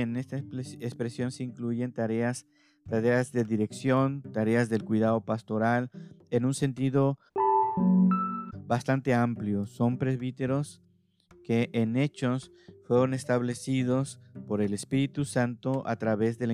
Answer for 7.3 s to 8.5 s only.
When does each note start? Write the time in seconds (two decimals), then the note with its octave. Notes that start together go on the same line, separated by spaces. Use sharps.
7.36 G4 A5 B5
7.77 F#3 A#3
8.11 E6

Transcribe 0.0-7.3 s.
en esta expresión se incluyen tareas, tareas de dirección, tareas del cuidado pastoral, en un sentido